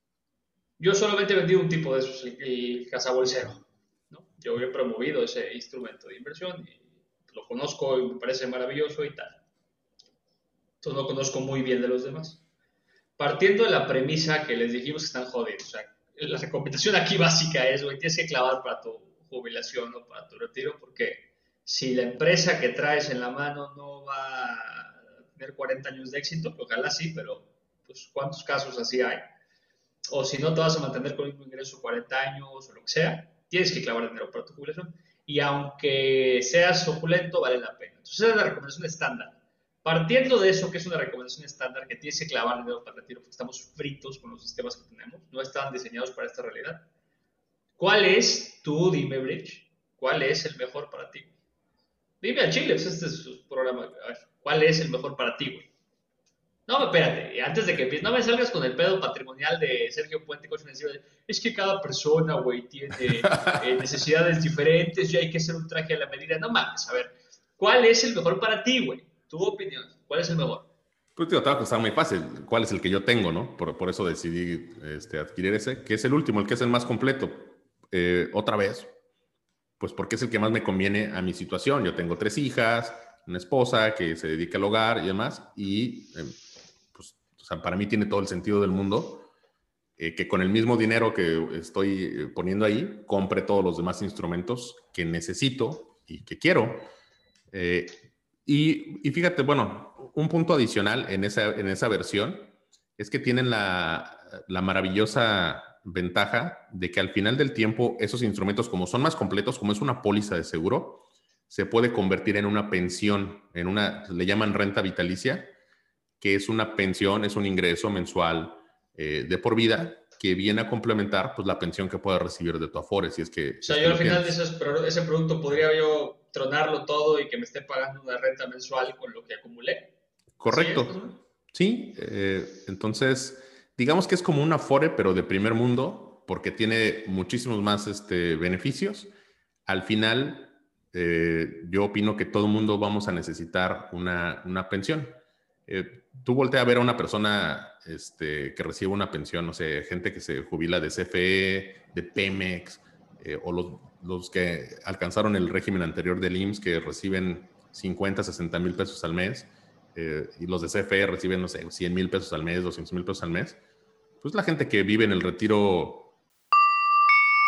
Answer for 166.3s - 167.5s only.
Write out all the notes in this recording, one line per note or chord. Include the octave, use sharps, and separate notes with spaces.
D6
C#7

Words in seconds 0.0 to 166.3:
Yo solamente he vendido un tipo de esos, el, el cazabolsero. ¿no? Yo he promovido ese instrumento de inversión y lo conozco y me parece maravilloso y tal. Entonces no conozco muy bien de los demás. Partiendo de la premisa que les dijimos que están jodidos, o sea, la recomendación aquí básica es, güey, tienes que clavar para tu jubilación o para tu retiro, porque si la empresa que traes en la mano no va a tener 40 años de éxito, ojalá sí, pero pues cuántos casos así hay, o si no te vas a mantener con mismo ingreso 40 años o lo que sea, tienes que clavar dinero para tu jubilación, y aunque seas opulento, vale la pena. Entonces, esa es la recomendación estándar. Partiendo de eso, que es una recomendación estándar que tienes que clavar dinero para retiro porque estamos fritos con los sistemas que tenemos, no están diseñados para esta realidad. ¿Cuál es, tú dime, Bridge, cuál es el mejor para ti? Dime a Chile, pues este es su programa. ¿Cuál es el mejor para ti, güey? No, espérate, antes de que empieces, no me salgas con el pedo patrimonial de Sergio Puente Coche Es que cada persona, güey, tiene eh, necesidades diferentes y hay que hacer un traje a la medida. No mames, a ver, ¿cuál es el mejor para ti, güey? Tu opinión, ¿cuál es el mejor? Pues tío, te va a costar muy fácil. ¿Cuál es el que yo tengo, no? Por, por eso decidí este, adquirir ese, que es el último, el que es el más completo. Eh, otra vez, pues porque es el que más me conviene a mi situación. Yo tengo tres hijas, una esposa que se dedica al hogar y demás, y eh, sea, para mí tiene todo el sentido del mundo eh, que con el mismo dinero que estoy eh, poniendo ahí, compre todos los demás instrumentos que necesito y que quiero. y, y, fíjate, bueno, un punto adicional en esa, en esa versión es que tienen la, la maravillosa ventaja de que al final del tiempo esos instrumentos, como son más completos, como es una póliza de seguro, se puede convertir en una pensión, en una, le llaman renta vitalicia, que es una pensión, es un ingreso mensual eh, de por vida que viene a complementar pues, la pensión que puedas recibir de tu Afore, si es que... O sea, yo al final de ese producto podría yo tronarlo todo y que me esté pagando una renta mensual con lo que acumulé. Correcto. Sí, eh, entonces digamos que es como un Afore, pero de primer mundo, porque tiene muchísimos más este, beneficios. Al final, eh, yo opino que todo mundo vamos a necesitar una, una pensión. Eh, tú volteas a ver a una persona este, que recibe una pensión, no sé, gente que se jubila de CFE, de Pemex, eh, o los, los, que alcanzaron el régimen anterior del IMSS que reciben 50, 60 mil pesos al mes, y los de CFE reciben, no sé, 100 mil pesos al mes, 200 mil pesos al mes pues la gente que vive en el retiro